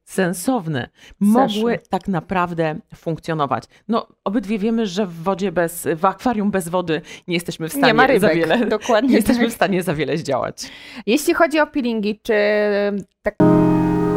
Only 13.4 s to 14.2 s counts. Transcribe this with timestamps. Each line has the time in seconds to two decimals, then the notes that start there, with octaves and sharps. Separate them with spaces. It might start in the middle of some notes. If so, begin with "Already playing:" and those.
Already playing: C3 F3 G#3 D#4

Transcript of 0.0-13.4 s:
sensowne mogły tak naprawdę funkcjonować. No, obydwie wiemy, że w wodzie bez, w akwarium bez wody nie jesteśmy w stanie nie ma rybek, za wiele. Dokładnie. Nie jesteśmy tak. w stanie za wiele zdziałać. Jeśli chodzi o peelingi, czy tak